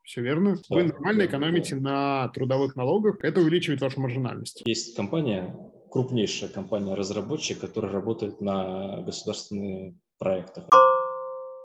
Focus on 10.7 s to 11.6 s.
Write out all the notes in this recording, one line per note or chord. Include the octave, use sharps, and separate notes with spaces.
C5 A#5 C6 D6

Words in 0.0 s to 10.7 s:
Все верно? Да, Вы нормально да, экономите да. на трудовых налогах. Это увеличивает вашу маржинальность. Есть компания, крупнейшая компания-разработчик, которая работает на государственные проектах.